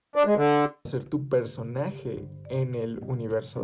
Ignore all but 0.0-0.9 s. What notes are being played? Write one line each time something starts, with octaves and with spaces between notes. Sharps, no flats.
D4
G#3
D3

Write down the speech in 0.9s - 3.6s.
ser tu personaje en el universo